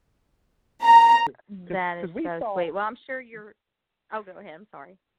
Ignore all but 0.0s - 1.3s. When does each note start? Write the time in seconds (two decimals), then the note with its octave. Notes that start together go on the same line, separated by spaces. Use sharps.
0.84 A#5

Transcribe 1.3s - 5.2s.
That is we so saw- sweet. Well, I'm sure you're. Oh, go ahead. I'm sorry.